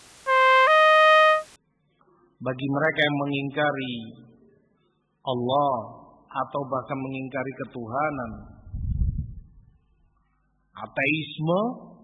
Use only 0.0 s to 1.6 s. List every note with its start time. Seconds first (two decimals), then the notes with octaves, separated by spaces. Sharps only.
0.28 C5
0.68 D#5